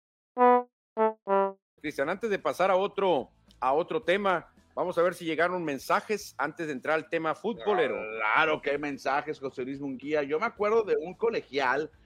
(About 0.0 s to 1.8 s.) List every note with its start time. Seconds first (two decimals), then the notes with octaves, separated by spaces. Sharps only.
0.39 B3
0.98 A3
1.28 G3